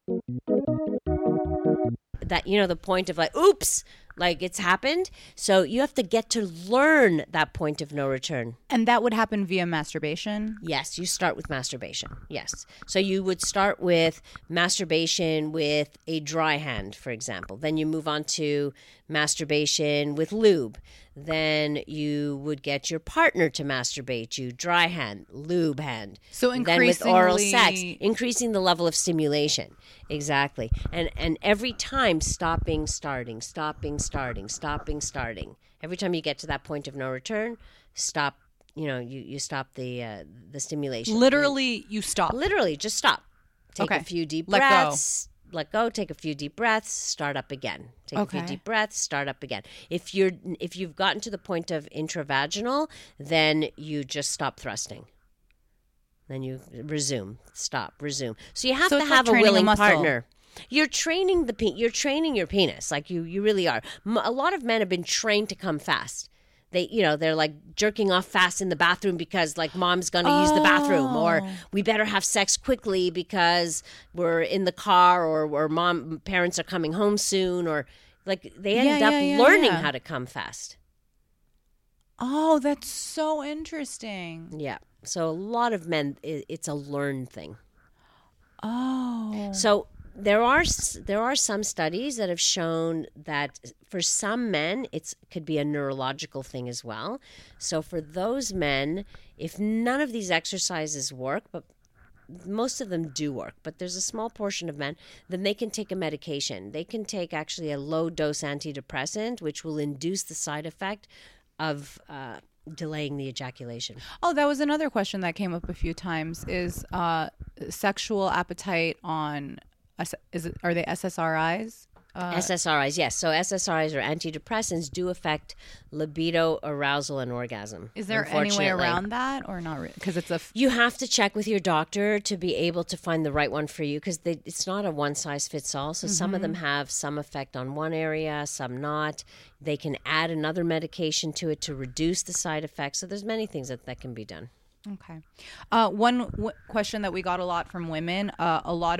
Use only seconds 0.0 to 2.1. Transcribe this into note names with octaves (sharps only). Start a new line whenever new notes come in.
F#3 A#3
B2
G#3 B3 D#4
C#4
B2 D#4
G#3 B3
D#2 D#4 F#4
D#3 F#3 A#3
D#2
D#3 F#3 A#3
A#2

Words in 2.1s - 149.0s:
that you know the point of like oops like it's happened so you have to get to learn that point of no return And that would happen via masturbation. Yes, you start with masturbation. Yes. So you would start with masturbation with a dry hand, for example. Then you move on to masturbation with lube. Then you would get your partner to masturbate you, dry hand, lube hand. So then with oral sex, increasing the level of stimulation. Exactly. And and every time stopping, starting, stopping, starting, stopping, starting. Every time you get to that point of no return, stop. You know, you, you stop the uh, the stimulation. Literally, you stop. Literally, just stop. Take Okay. a few deep Let go. Let go. Take a few deep breaths. Start up again. Take a few deep breaths. Start up again. If you're if you've gotten to the point of intravaginal, then you just stop thrusting. Then you resume. Stop. Resume. So you have So to it's like have a training a willing partner. You're training the pe- you're training your penis like you you really are. M- a lot of men have been trained to come fast. They you know they're like jerking off fast in the bathroom because like mom's going to use the bathroom or Oh. we better have sex quickly because we're in the car or or mom parents are coming home soon or like they end Yeah, up yeah, yeah, learning how to come fast. Oh, that's so interesting. Yeah. So a lot of men it's a learned thing. Oh. So there are there are some studies that have shown that for some men it's could be a neurological thing as well. So for those men, if none of these exercises work, but most of them do work, but there's a small portion of men, then they can take a medication. They can take actually a low dose antidepressant, which will induce the side effect of uh, delaying the ejaculation. Oh, that was another question that came up a few times. Is uh, sexual appetite on? Is it, are they SSRIs? SSRIs, yes. So SSRIs or antidepressants do affect libido, arousal, and orgasm. Is there any way around that, or not? Because it's a f- You have to check with your doctor to be able to find the right one for you because it's not a one size fits all. So some of them Mm-hmm. have some effect on one area, some not. They can add another medication to it to reduce the side effects. So there's many things that, that can be done. Okay. Uh, one w- question that we got a lot from women uh, a lot